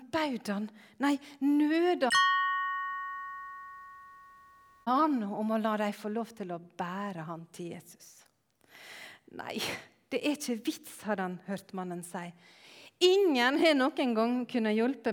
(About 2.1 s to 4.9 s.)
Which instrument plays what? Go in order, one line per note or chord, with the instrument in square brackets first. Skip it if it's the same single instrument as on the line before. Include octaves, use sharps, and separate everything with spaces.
[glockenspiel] C#6 F#6 A#6 F#7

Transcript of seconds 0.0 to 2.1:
baud han, nei, nøda